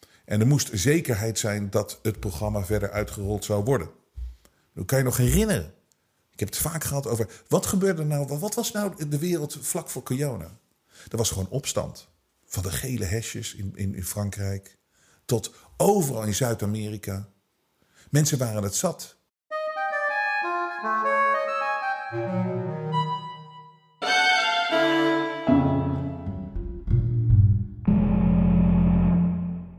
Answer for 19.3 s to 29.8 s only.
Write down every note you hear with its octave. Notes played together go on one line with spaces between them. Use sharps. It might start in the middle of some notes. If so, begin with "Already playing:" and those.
D#5
G5
D5
G#5
F4
G#5
A3
C#5
D#5
E6
G#5
G5
A#2
F#3
B2
D#3
B5
F#5 A5 G6
F5
D3 E4
F2 C#3 E5
F#3
F4
A#2 D4
G2
F1 A#2 F3 G#3